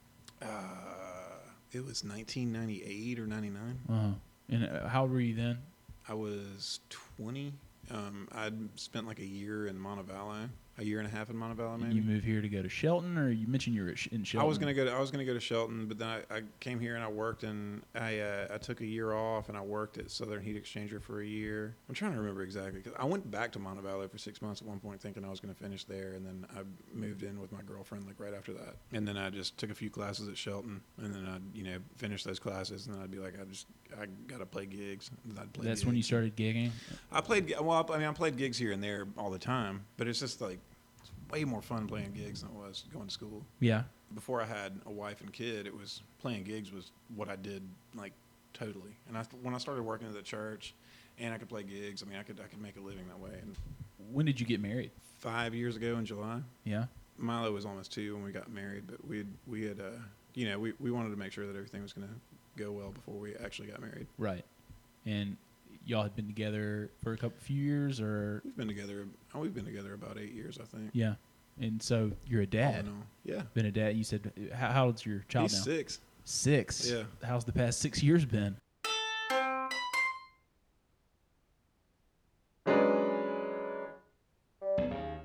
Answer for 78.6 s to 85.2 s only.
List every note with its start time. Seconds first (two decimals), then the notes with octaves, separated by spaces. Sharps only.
78.84 A4
79.30 C4
79.71 B5
79.93 C6
82.66 E3 F#3 G#3 C#4 D4 B4
84.61 G3
84.78 B1
84.91 D#2 C#3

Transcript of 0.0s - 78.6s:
Uh, it was 1998 or 99. Uh-huh. And uh, how old were you then? I was 20. Um, I'd spent like a year in Montevallo, a year and a half in Montevallo, maybe. You moved here to go to Shelton, or you mentioned you were in Shelton? I was gonna go. To, I was gonna go to Shelton, but then I, I came here and I worked and I uh, I took a year off and I worked at Southern Heat Exchanger for a year. I'm trying to remember exactly because I went back to Montevallo for six months at one point, thinking I was gonna finish there, and then I moved in with my girlfriend like right after that. And then I just took a few classes at Shelton, and then I'd you know finish those classes, and then I'd be like, I just I gotta play gigs. I'd play. That's when you started gigging. I played. Well, I mean, I played gigs here and there all the time, but it's just like way more fun playing gigs than it was going to school Yeah. before I had a wife and kid, it was playing gigs was what I did like totally. And I, when I started working at the church, and I could play gigs, I mean, I could I could make a living that way. And When did you get married? five years ago in July, Yeah. Milo was almost two when we got married, but we we had uh, you know we we wanted to make sure that everything was going to go well before we actually got married. Right. And y'all had been together for a couple few years, or We've been together. Oh, we've been together about eight years, I think. yeah. And so you're a dad. Yeah. Been a dad. You said how, how old's your child He's now? six. Six. Yeah. How's the past six years been?